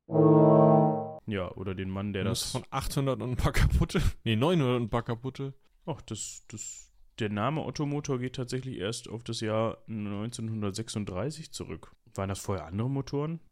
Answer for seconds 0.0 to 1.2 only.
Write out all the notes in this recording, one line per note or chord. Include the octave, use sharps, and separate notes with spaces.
A2 D#3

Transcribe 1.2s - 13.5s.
Ja, oder den Mann, der das... Von 800 und ein paar kaputte? Nee, 900 und ein paar kaputte. Ach, das, das, der Name Otto-Motor geht tatsächlich erst auf das Jahr 1936 zurück. Waren das vorher andere Motoren?